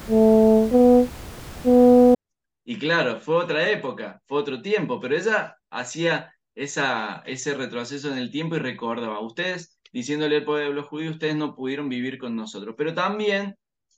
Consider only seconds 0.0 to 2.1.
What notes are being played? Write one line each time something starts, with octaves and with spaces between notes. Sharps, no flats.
A3
B3
B3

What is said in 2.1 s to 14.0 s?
Y claro, fue otra época, fue otro tiempo, pero ella hacía esa, ese retroceso en el tiempo y recordaba, ustedes, diciéndole al pueblo judío, ustedes no pudieron vivir con nosotros. Pero también,